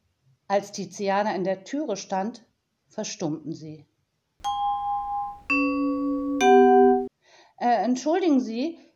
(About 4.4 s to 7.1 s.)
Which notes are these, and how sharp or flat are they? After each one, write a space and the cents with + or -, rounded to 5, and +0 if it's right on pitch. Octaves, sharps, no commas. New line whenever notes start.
G#5 -35 C6 -5
C#4 +25 B4 +45
B3 +30 G4 +0 F#5 +0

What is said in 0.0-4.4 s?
Als Tiziana in der Türe stand, verstummten sie.